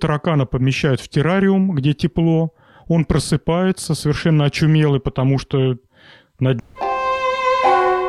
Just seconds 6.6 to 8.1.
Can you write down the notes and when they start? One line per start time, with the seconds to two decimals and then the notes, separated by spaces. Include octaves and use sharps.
6.81 F4 G4 C5
7.63 C#4 F#4 G5 G#5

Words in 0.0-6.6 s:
таракана помещают в террариум, где тепло. Он просыпается, совершенно очумелый, потому что над